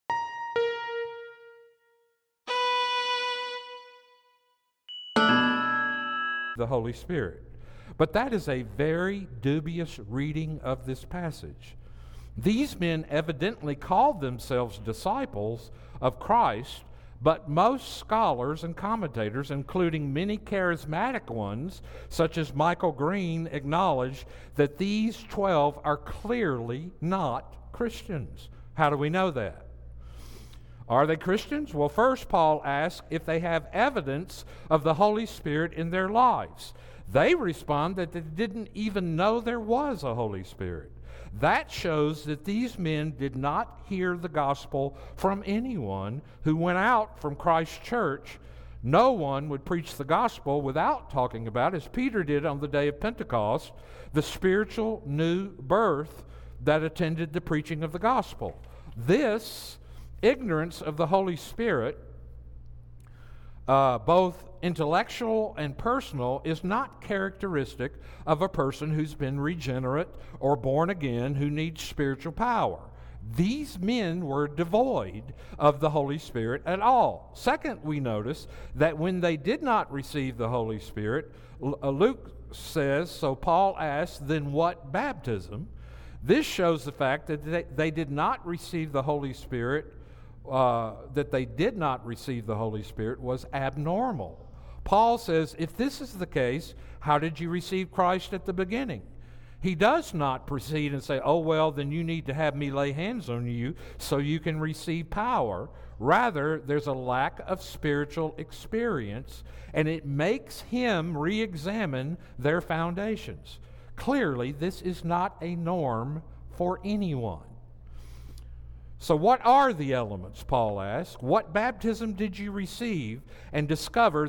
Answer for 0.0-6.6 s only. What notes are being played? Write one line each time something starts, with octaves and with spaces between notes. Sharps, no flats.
A#5
A#4
B4
F#7
A3 D4 E6 F#7
B2 G#6 E7 F#7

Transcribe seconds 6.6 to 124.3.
the Holy Spirit. But that is a very dubious reading of this passage. These men evidently called themselves disciples of Christ, but most scholars and commentators, including many charismatic ones, such as Michael Green, acknowledge that these 12 are clearly not Christians. How do we know that? Are they Christians? Well, first, Paul asks if they have evidence of the Holy Spirit in their lives. They respond that they didn't even know there was a Holy Spirit. That shows that these men did not hear the gospel from anyone who went out from Christ's church. No one would preach the gospel without talking about, as Peter did on the day of Pentecost, the spiritual new birth that attended the preaching of the gospel. This ignorance of the Holy Spirit uh, both intellectual and personal, is not characteristic of a person who's been regenerate or born again who needs spiritual power. These men were devoid of the Holy Spirit at all. Second, we notice that when they did not receive the Holy Spirit, uh, Luke says, so Paul asks, then what baptism? This shows the fact that they, they did not receive the Holy Spirit uh, that they did not receive the Holy Spirit was abnormal. Paul says, if this is the case, how did you receive Christ at the beginning? He does not proceed and say, oh, well, then you need to have me lay hands on you so you can receive power. Rather, there's a lack of spiritual experience, and it makes him re examine their foundations. Clearly, this is not a norm for anyone. So, what are the elements? Paul asks. What baptism did you receive? And discover